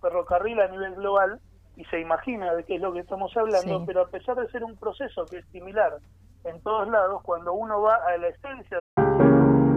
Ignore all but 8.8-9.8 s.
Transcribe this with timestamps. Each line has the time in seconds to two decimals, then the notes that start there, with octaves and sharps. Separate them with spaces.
8.97 C#2 G4
9.19 C#3 E3 A#3 C#4 G4 A#4
9.41 C#2